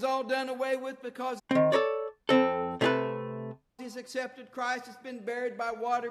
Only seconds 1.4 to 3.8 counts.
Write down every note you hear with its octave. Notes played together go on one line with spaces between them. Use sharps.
D#3 C4
A4 A#4 C#5 D5
F2 C4 A4
C3 A3 D4 G#4 A4 B4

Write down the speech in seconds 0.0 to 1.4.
all done away with because